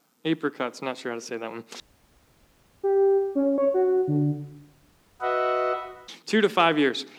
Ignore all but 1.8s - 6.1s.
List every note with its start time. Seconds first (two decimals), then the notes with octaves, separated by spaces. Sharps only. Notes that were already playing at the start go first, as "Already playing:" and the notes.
2.83 G4
3.35 C#4
3.58 C#5
3.74 F#4
4.08 D3
5.21 F#4 B4 D#5 E5 F#5